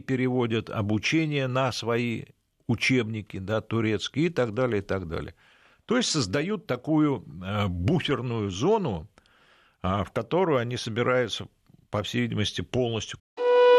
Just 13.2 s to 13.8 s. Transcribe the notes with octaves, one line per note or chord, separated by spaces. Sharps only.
B4